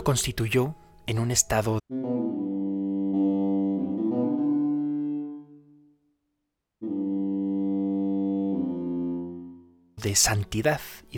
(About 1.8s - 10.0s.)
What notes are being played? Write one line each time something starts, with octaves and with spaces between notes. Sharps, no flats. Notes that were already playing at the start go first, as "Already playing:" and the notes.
C3
B2
A2
G2
G2
F2
G2
A2
B2
D3
D3
A2
G2
F2